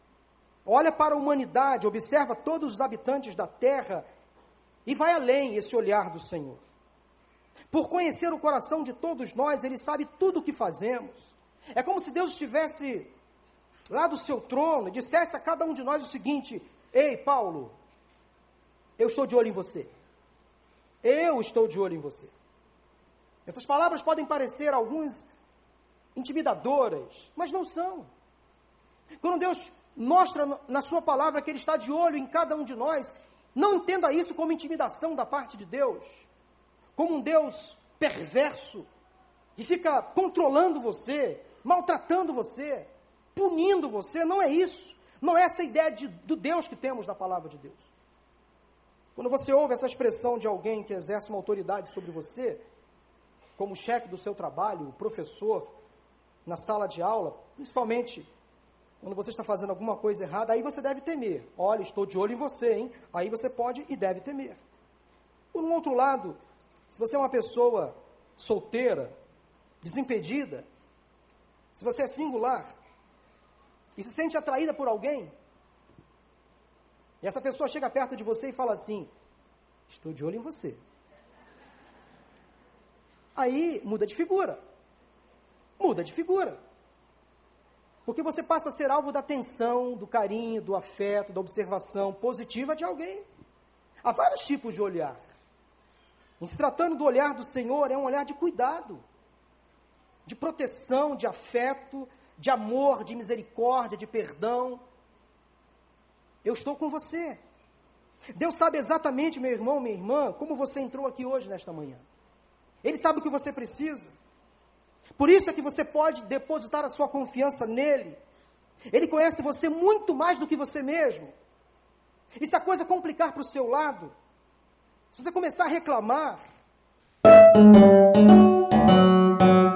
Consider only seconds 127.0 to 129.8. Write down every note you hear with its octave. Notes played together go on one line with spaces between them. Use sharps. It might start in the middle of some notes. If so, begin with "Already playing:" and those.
E5
G#3
G3
G#3
F#4
D2
F#3
F#3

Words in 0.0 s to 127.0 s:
Olha para a humanidade, observa todos os habitantes da terra e vai além esse olhar do Senhor. Por conhecer o coração de todos nós, ele sabe tudo o que fazemos. É como se Deus estivesse lá do seu trono e dissesse a cada um de nós o seguinte: Ei, Paulo, eu estou de olho em você. Eu estou de olho em você. Essas palavras podem parecer alguns intimidadoras, mas não são. Quando Deus mostra na sua palavra que Ele está de olho em cada um de nós, não entenda isso como intimidação da parte de Deus, como um Deus perverso, que fica controlando você, maltratando você, punindo você. Não é isso. Não é essa ideia de, do Deus que temos na palavra de Deus. Quando você ouve essa expressão de alguém que exerce uma autoridade sobre você, como chefe do seu trabalho, professor, na sala de aula, principalmente quando você está fazendo alguma coisa errada, aí você deve temer. Olha, estou de olho em você, hein? Aí você pode e deve temer. Por um outro lado, se você é uma pessoa solteira, desimpedida, se você é singular e se sente atraída por alguém, e essa pessoa chega perto de você e fala assim: Estou de olho em você aí muda de figura. Muda de figura. Porque você passa a ser alvo da atenção, do carinho, do afeto, da observação positiva de alguém. Há vários tipos de olhar. Em se tratando do olhar do Senhor, é um olhar de cuidado, de proteção, de afeto, de amor, de misericórdia, de perdão. Eu estou com você. Deus sabe exatamente, meu irmão, minha irmã, como você entrou aqui hoje, nesta manhã. Ele sabe o que você precisa. Por isso é que você pode depositar a sua confiança nele. Ele conhece você muito mais do que você mesmo. E se a coisa complicar para o seu lado, se você começar a reclamar,